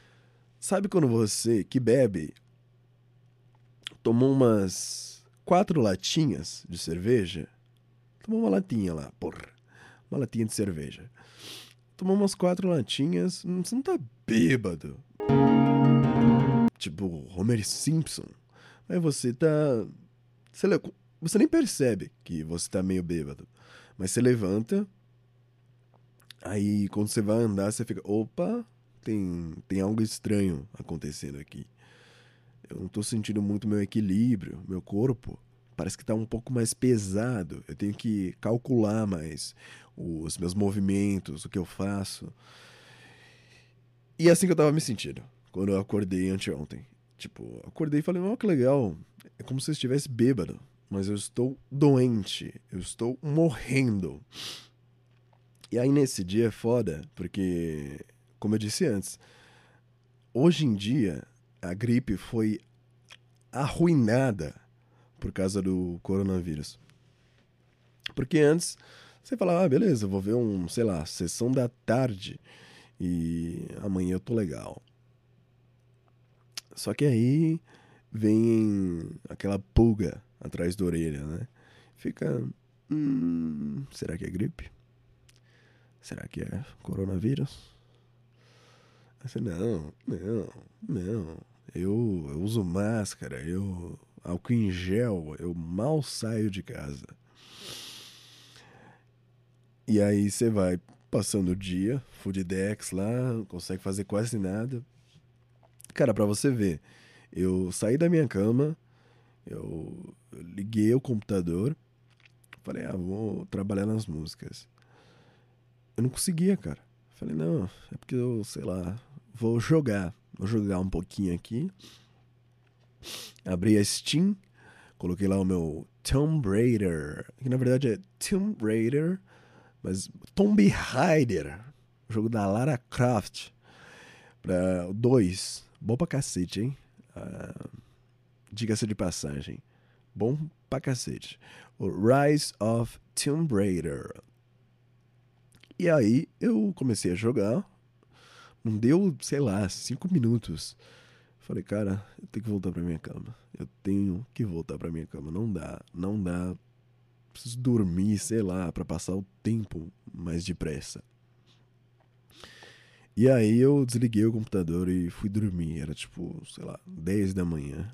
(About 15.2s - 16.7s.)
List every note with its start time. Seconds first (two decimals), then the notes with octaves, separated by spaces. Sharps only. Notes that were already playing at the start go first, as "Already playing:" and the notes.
Already playing: D#4 G#4
15.29 C#3 A#3
15.47 D#4
15.66 A#3
15.84 D#4
16.03 C3 A#3
16.16 C#3
16.21 A#3
16.28 C3
16.39 C#3 A#3
16.52 C3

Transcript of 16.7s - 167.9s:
tipo Homer Simpson. Aí você tá. Você, você nem percebe que você tá meio bêbado. Mas você levanta. Aí quando você vai andar, você fica. Opa, tem, tem algo estranho acontecendo aqui. Eu não tô sentindo muito meu equilíbrio, meu corpo. Parece que tá um pouco mais pesado. Eu tenho que calcular mais os meus movimentos, o que eu faço. E é assim que eu tava me sentindo quando eu acordei anteontem. Tipo, acordei e falei, oh, que legal. é como se eu estivesse bêbado, mas eu estou doente, eu estou morrendo. E aí nesse dia é foda, porque, como eu disse antes, hoje em dia a gripe foi arruinada por causa do coronavírus. Porque antes você falava, ah, beleza, vou ver um, sei lá, sessão da tarde e amanhã eu tô legal. Só que aí vem aquela pulga atrás da orelha, né? Fica. Hum, será que é gripe? Será que é coronavírus? Assim, não, não, não. Eu, eu uso máscara, eu álcool em gel, eu mal saio de casa. E aí você vai passando o dia, Fooddex lá, não consegue fazer quase nada. Cara, para você ver, eu saí da minha cama, eu liguei o computador, falei, ah, vou trabalhar nas músicas. Eu não conseguia, cara. Falei, não, é porque eu, sei lá, vou jogar. Vou jogar um pouquinho aqui. Abri a Steam, coloquei lá o meu Tomb Raider, que na verdade é Tomb Raider, mas Tomb Raider, jogo da Lara Croft, para dois, bom pra cacete, hein? Uh, Diga-se de passagem, bom pra cacete. O Rise of Tomb Raider. E aí eu comecei a jogar, não deu, sei lá, cinco minutos. Falei, cara, eu tenho que voltar pra minha cama. Eu tenho que voltar pra minha cama. Não dá, não dá. Preciso dormir, sei lá, para passar o tempo mais depressa. E aí eu desliguei o computador e fui dormir. Era tipo, sei lá, 10 da manhã.